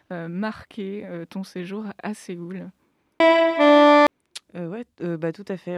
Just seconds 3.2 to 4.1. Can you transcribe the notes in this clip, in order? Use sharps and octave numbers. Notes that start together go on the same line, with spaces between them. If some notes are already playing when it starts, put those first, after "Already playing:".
Already playing: E4
D4